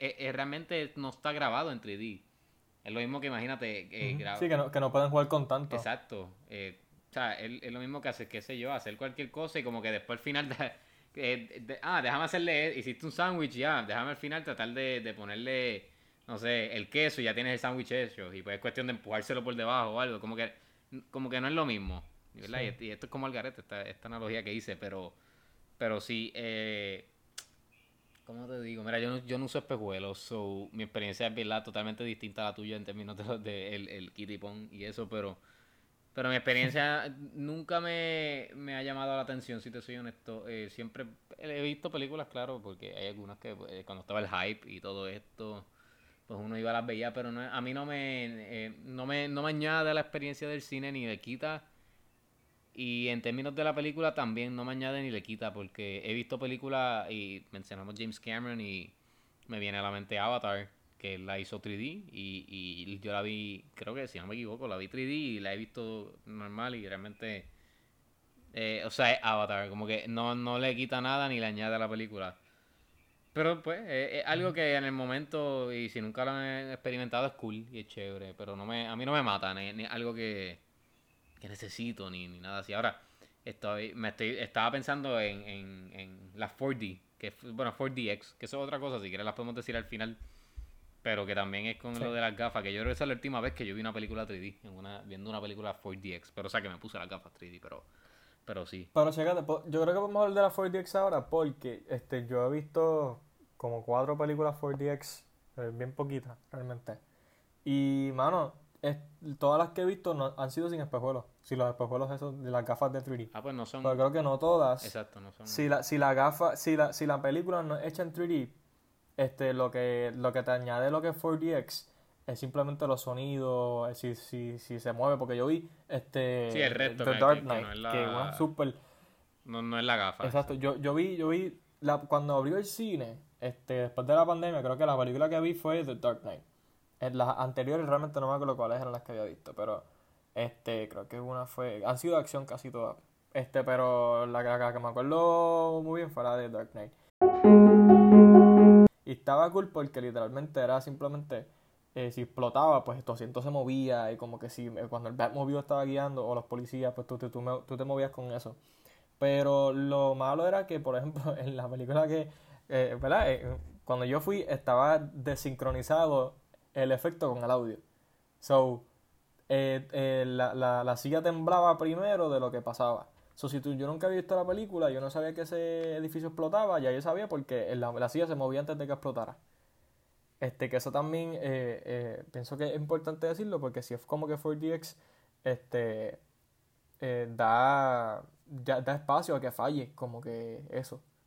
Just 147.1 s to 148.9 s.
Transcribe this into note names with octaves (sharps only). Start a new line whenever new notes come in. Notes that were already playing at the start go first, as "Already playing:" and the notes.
F#4
G#3
G#3
F#4
G#3
F#4
G#3